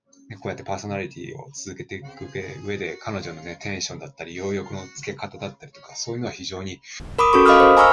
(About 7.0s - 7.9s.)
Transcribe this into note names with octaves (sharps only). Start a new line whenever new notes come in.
A#4 B5 D6 D#6
C#4 F#4 A4 C#6
D#5 F5 B5 D6 D#6 F6
A#4 C5
G#5 A#5 B5 C#6 E6 F6